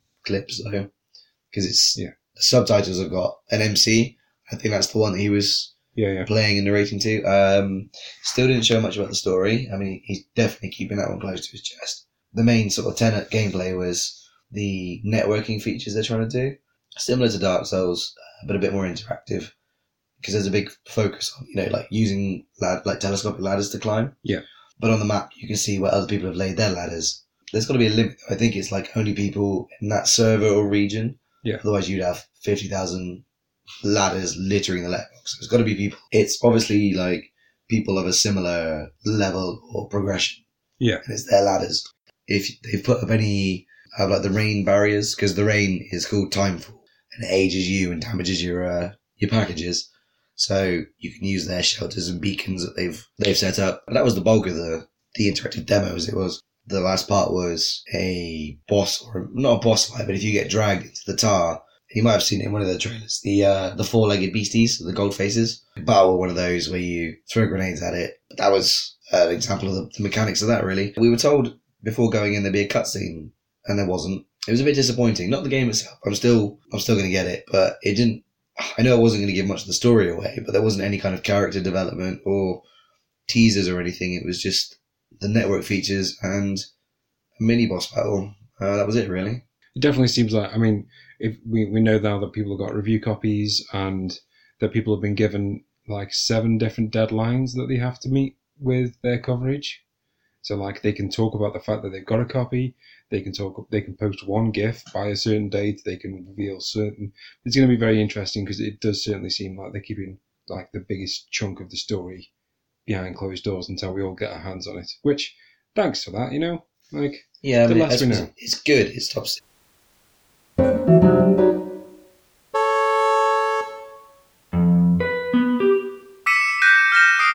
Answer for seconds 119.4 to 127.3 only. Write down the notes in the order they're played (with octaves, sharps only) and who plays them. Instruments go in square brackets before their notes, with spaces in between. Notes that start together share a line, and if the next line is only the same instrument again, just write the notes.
[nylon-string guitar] C4 D4 A4 B4 C#5
A#3
D3 E3 F#4
C3 F#3 G3 D4 D#4
G3
D#4 F#4 G#4 B4 C#5 D5
[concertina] A4 C#5
[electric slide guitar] F2
B4
B3
G4
[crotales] D6 E6 B6 C#7 D#7 E7
F#6 G6 A#6 B6 D#7
F6 G6 A#6 E7
D#6 C7 D7